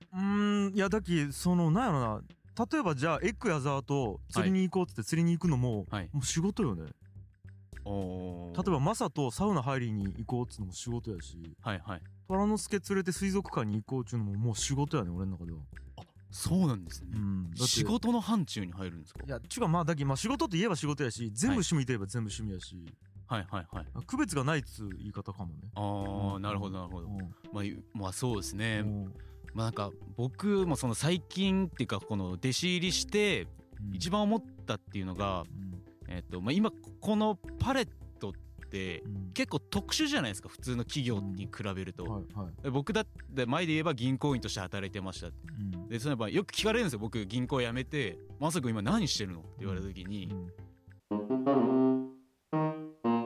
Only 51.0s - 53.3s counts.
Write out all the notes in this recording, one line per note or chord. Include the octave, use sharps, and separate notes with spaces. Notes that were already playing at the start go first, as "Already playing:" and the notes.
G#2
C3
C#3
C3
A#2
C3
D#3
A#2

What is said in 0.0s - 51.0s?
うーん、いや、だき、その、なんやろな。例えばじゃあ、エッグやザーと釣りに行こうっつって釣りに行くのも、はい。もう仕事よね。お例えば、マサとサウナ入りに行こうっつうのも仕事やし、はいはい虎之助連れて水族館に行こうっちゅうのももう仕事やね、俺の中では。そうなんですね、うん。仕事の範疇に入るんですか？いや、ちゅうかまあ、だけまあ仕事って言えば仕事やし、全部趣味といえば全部趣味やし、はいはいはい。区別がないっつう言い方かもね。ああ、うん。なるほどなるほど、うん。まあ、まあそうですね、うん。まあなんか僕もその最近っていうかこの弟子入りして一番思ったっていうのが、うん。えっとまあ、今このパレッうん結構特殊じゃないですか普通の企業に比べると。はいはい。僕だって前で言えば銀行員として働いてましたうんでそのやっぱよく聞かれるんですよ僕銀行辞めて「まさくん今何してるの?」って言われた時に、うん